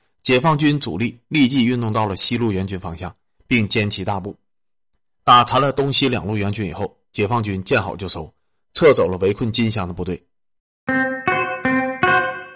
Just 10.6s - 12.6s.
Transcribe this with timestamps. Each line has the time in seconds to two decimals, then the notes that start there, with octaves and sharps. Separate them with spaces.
10.89 C4
11.28 F#4 C5
11.65 C4
12.03 F#4 C5